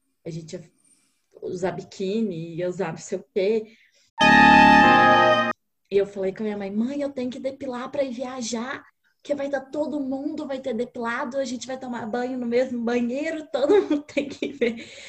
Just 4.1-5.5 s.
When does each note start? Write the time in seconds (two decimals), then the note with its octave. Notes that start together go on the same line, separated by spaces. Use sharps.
4.21 D1 D#5 G#5 A5
4.83 A#2 C4